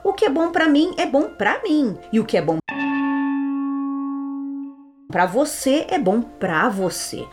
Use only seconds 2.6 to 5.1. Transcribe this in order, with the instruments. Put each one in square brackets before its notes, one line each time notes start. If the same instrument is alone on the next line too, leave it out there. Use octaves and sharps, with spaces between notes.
[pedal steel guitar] C#4 A5